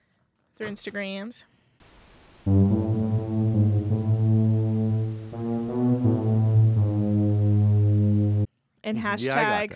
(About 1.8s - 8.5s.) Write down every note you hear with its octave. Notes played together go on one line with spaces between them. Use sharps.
G2
A2
A2
A2
G#2
A2
A#2
B2
A2
G#2